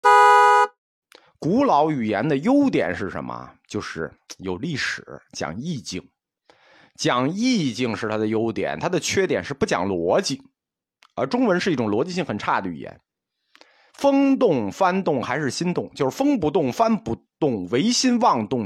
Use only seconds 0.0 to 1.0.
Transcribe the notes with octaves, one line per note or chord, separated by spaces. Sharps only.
G#4 B4